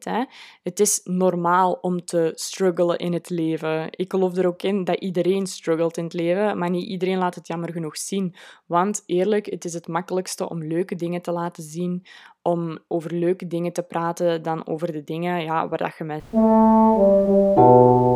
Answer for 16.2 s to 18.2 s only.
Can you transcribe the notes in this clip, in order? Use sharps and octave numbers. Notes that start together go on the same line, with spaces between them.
A3
G3
G3
B2 E4 G4 B4 F#5 A5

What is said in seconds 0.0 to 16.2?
Hè. Het is normaal om te struggelen in het leven. Ik geloof er ook in dat iedereen struggelt in het leven, maar niet iedereen laat het jammer genoeg zien. Want eerlijk, het is het makkelijkste om leuke dingen te laten zien, om over leuke dingen te praten dan over de dingen ja, waar dat je mee